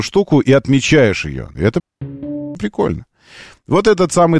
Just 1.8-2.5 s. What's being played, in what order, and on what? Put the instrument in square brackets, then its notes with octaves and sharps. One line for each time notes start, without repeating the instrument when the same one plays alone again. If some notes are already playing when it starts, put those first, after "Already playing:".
[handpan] C#3
D4